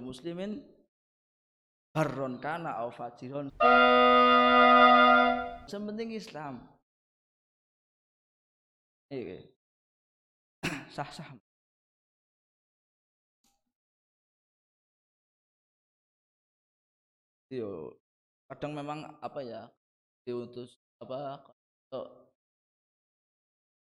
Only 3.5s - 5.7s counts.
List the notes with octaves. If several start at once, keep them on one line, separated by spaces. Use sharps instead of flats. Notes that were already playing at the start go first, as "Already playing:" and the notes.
B3 D#5 F5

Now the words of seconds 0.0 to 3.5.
muslimin barron kana au fajiron